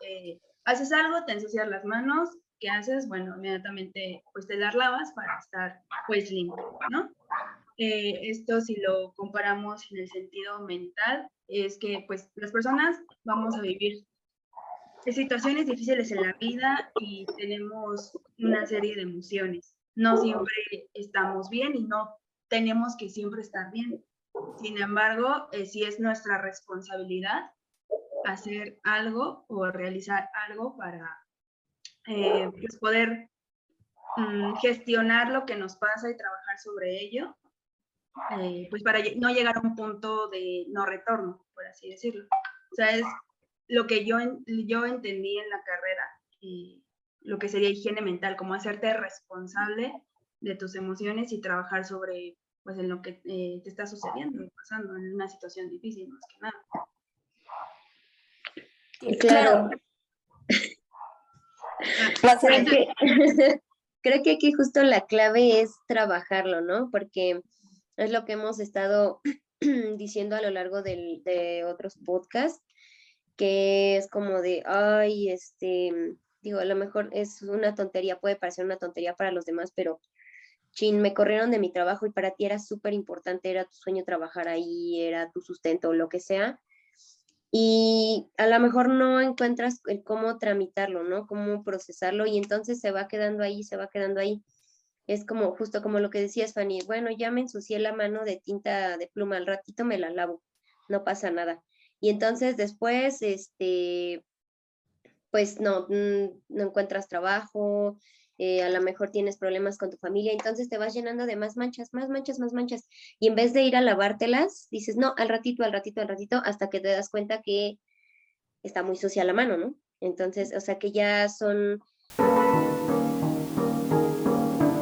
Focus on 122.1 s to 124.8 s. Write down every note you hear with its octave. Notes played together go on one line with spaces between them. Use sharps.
G3 A#3 C#4 A4 B4
A4 B4
D#3
G3 A#3 C#4
D#3
G3 A#3 C#4
D#3 G#4 A#4
G3 A#3 C#4
D3 D4 E4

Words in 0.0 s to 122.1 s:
Eh, haces algo, te ensucias las manos, ¿qué haces? Bueno, inmediatamente pues te las lavas para estar pues limpio, ¿no? Eh, esto si lo comparamos en el sentido mental, es que pues las personas vamos a vivir situaciones difíciles en la vida y tenemos una serie de emociones. No siempre estamos bien y no tenemos que siempre estar bien. Sin embargo, eh, si es nuestra responsabilidad hacer algo o realizar algo para eh, pues poder mm, gestionar lo que nos pasa y trabajar sobre ello, eh, pues para no llegar a un punto de no retorno, por así decirlo. O sea, es lo que yo, yo entendí en la carrera, y lo que sería higiene mental, como hacerte responsable de tus emociones y trabajar sobre pues en lo que eh, te está sucediendo, pasando en una situación difícil más que nada. Claro. Creo, que, creo que aquí justo la clave es trabajarlo, ¿no? Porque es lo que hemos estado diciendo a lo largo de otros podcasts, que es como de, ay, este, digo, a lo mejor es una tontería, puede parecer una tontería para los demás, pero chin, me corrieron de mi trabajo y para ti era súper importante, era tu sueño trabajar ahí, era tu sustento, lo que sea y a lo mejor no encuentras el cómo tramitarlo, ¿no? Cómo procesarlo y entonces se va quedando ahí, se va quedando ahí. Es como justo como lo que decías, Fanny, bueno, ya me ensucié la mano de tinta de pluma, al ratito me la lavo, no pasa nada. Y entonces después, este, pues no, mm, no encuentras trabajo, eh, a lo mejor tienes problemas con tu familia, entonces te vas llenando de más manchas, más manchas, más manchas. Y en vez de ir a lavártelas, dices, no, al ratito, al ratito, al ratito, hasta que te das cuenta que está muy sucia la mano, ¿no? Entonces, o sea, que ya son